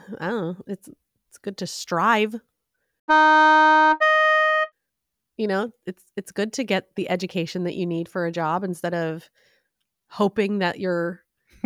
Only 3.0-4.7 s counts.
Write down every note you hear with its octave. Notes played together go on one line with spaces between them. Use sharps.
D#4
D#5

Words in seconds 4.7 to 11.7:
You know, it's it's good to get the education that you need for a job instead of hoping that your